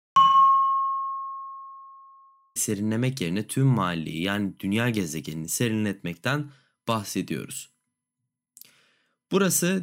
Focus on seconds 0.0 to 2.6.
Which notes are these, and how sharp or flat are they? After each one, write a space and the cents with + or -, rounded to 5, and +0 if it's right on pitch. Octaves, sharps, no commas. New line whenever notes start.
C#6 -40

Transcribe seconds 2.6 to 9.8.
serinlemek yerine tüm mahalleyi yani dünya gezegenini serinletmekten bahsediyoruz. Burası